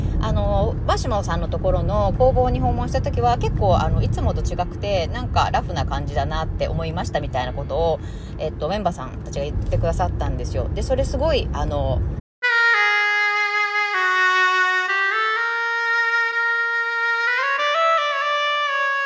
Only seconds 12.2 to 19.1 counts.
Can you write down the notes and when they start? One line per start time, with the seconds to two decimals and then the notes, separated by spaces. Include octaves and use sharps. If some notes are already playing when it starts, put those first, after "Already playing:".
12.43 B4
12.51 A#4
12.74 G#4
13.94 F#4
14.88 G4
15.13 A4
15.36 A#4
16.32 A#4
17.27 B4
17.39 C5
17.43 C#5
17.59 D5
17.74 E5
17.98 D5
18.14 C#5
18.22 D5
18.70 C#5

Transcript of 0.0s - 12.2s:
あのバシモさんのところの工房に訪問した時は結構あのいつもと違くてなんかラフな感じだなって思いましたみたいなことを、えっと、メンバーさんたちが言ってくださったんですよ。でそれすごいあの